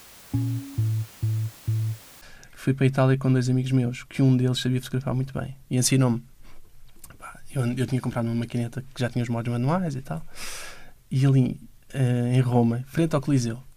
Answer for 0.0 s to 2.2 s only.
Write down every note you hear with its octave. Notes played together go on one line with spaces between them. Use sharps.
A#2 C#4
A2
A2
A2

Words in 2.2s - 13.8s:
fui para a Itália com dois amigos meus, que um deles sabia fotografar muito bem e ensinou-me. Eu, eu tinha comprado uma maquineta que já tinha os modos manuais e tal. E ali, uh, em Roma, frente ao Coliseu,